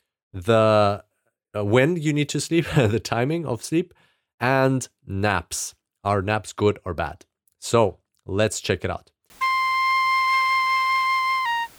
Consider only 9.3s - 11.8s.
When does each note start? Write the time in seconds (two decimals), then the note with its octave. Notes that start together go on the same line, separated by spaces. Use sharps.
9.41 C6
11.45 A#5